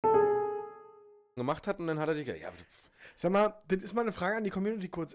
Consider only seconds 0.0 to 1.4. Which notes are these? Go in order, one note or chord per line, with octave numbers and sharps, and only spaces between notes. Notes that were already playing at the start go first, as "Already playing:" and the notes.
A4
G#4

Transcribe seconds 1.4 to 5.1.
gemacht hat und dann hat er sich gedacht, ja, Sag mal, das ist mal eine Frage an die Community kurz.